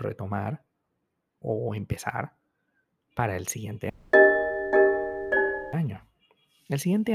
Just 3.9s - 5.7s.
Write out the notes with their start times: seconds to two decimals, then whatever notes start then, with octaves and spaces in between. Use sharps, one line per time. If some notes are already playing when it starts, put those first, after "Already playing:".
4.13 D4 G4 A#4 D#5
4.73 D4 G4 A#4 D#5
5.32 D#4 G4 C5 D5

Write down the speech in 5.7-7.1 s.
año. El siguiente